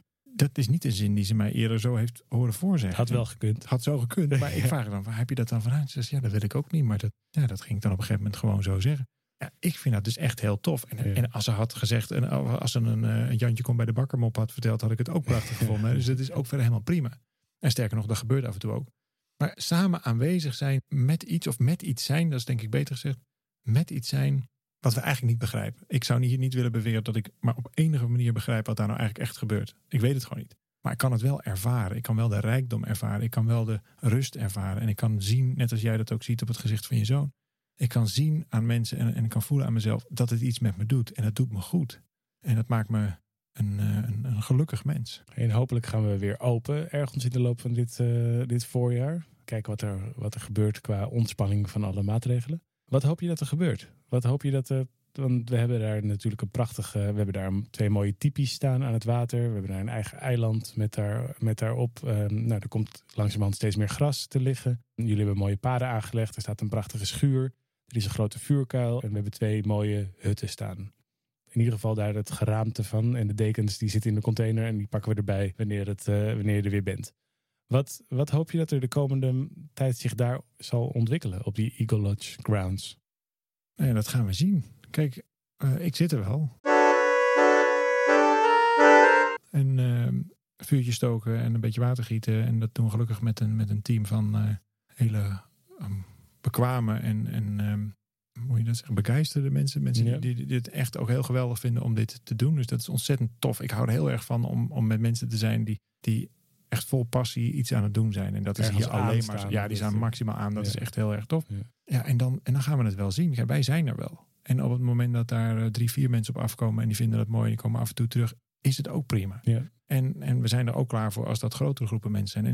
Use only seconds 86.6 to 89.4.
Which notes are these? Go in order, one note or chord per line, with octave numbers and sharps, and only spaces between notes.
D4 F#4 A4 B4 C#5
D4 F#4 A4
D4 G4 A4
A#4
D4 G4 A4 B4
A#4 C5